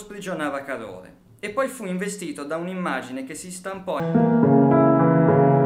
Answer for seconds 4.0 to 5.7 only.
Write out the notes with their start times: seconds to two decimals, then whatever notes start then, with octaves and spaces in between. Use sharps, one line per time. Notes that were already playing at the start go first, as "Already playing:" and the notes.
Already playing: E3
4.15 A#3
4.43 C#3
4.71 E4
4.99 E3
5.28 C#3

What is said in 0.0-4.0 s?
sprigionava calore e poi fu investito da un'immagine che si stampò